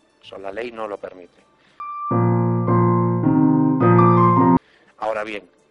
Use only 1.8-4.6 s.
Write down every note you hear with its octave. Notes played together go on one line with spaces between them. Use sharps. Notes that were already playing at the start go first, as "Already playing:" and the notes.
Already playing: D6
A#2 F3
A#2 F3 C6
C3 D#3
A#2 F3 D#6
D6
C6
C3 F3 A#5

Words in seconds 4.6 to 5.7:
Ahora bien,